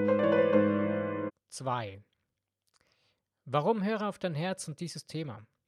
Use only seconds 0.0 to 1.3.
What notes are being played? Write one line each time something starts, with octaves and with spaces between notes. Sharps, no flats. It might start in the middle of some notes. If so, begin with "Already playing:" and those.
Already playing: G#2 B4
C5
D5
E3 C#5
B4
C5
G#2 C5
E3